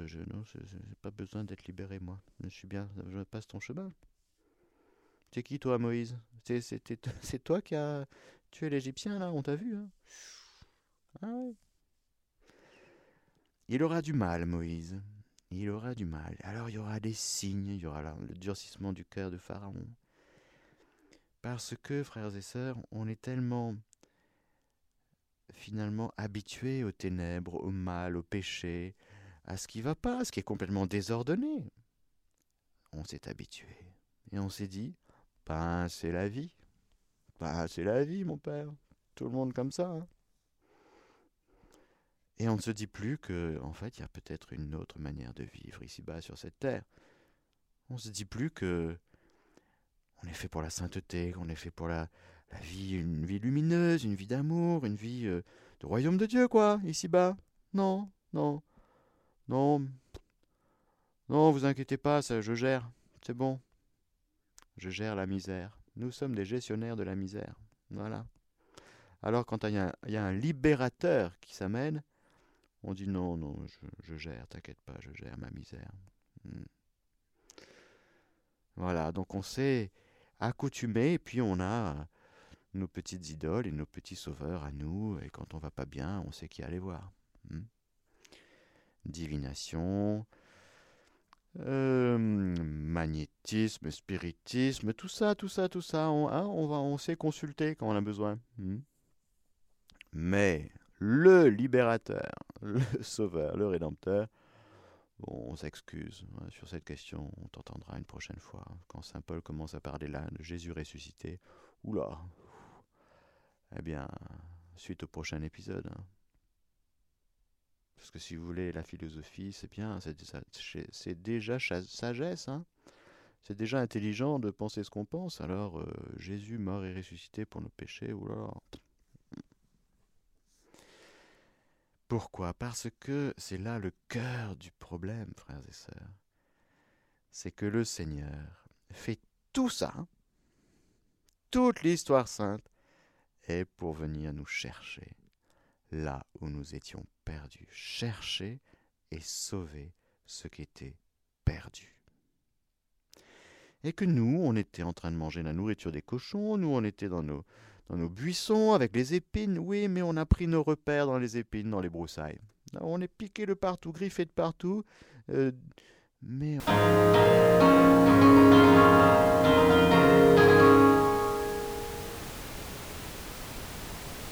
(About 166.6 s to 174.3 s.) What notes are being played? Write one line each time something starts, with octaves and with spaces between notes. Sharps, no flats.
G#2 F3 D#4
A#2 F3 D#4
A#2 F3 C#4
G#2 D#3 C#4
C#4
D#4
F2 D#3 F4
D#4
C#4
A#2 F3
F2 D#3 F4
D#4
F4
F2 C#3 F3 A#4
G#2 D#3 G#4
G#4
C#4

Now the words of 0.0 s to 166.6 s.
n'ai pas besoin d'être libéré, moi. Je suis bien, je passe ton chemin. C'est qui toi, Moïse? C'est toi qui as tué l'Égyptien, là? On t'a vu hein? Ah Il aura du mal, Moïse. Il aura du mal. Alors il y aura des signes, il y aura le durcissement du cœur de Pharaon. Parce que, frères et sœurs, on est tellement finalement habitués aux ténèbres, au mal, au péché, à ce qui va pas, à ce qui est complètement désordonné. On s'est habitué. Et on s'est dit, ben, c'est la vie. Ben, c'est la vie, mon père. Tout le monde comme ça. Hein. Et on ne se dit plus que, en fait, il y a peut-être une autre manière de vivre ici-bas sur cette terre. On ne se dit plus que on est fait pour la sainteté, qu'on est fait pour la, vie, une vie lumineuse, une vie d'amour, une vie euh, de royaume de Dieu, quoi, ici-bas. Non, non, non, non, vous inquiétez pas, ça, je gère, c'est bon. Je gère la misère. Nous sommes des gestionnaires de la misère. Voilà. Alors quand il y, a un libérateur qui s'amène, on dit non, non, je, gère, t'inquiète pas, je gère ma misère. Hmm. Voilà, donc on s'est accoutumé, et puis on a nos petites idoles et nos petits sauveurs à nous, et quand on va pas bien, on sait qui aller voir. Hmm. Divination, euh, magnétisme, spiritisme, tout ça, tout ça, tout ça, on, hein, on, va, on sait consulter quand on a besoin. Hmm. Mais le libérateur, le sauveur, le rédempteur, bon, on s'excuse hein, sur cette question, on t'entendra une prochaine fois. Quand Saint Paul commence à parler là de Jésus ressuscité, oula, eh bien, suite au prochain épisode. Hein. Parce que si vous voulez, la philosophie, c'est bien, c'est déjà sagesse, hein c'est déjà intelligent de penser ce qu'on pense. Alors, euh, Jésus mort et ressuscité pour nos péchés, oula. Pourquoi? Parce que c'est là le cœur du problème, frères et sœurs. C'est que le Seigneur fait tout ça, toute l'histoire sainte, est pour venir nous chercher là où nous étions perdus, chercher et sauver ce qui était perdu. Et que nous, on était en train de manger la nourriture des cochons, nous, on était dans nos, buissons avec les épines, oui, mais on a pris nos repères dans les épines, dans les broussailles. On est piqué de partout, griffé de partout, euh, mais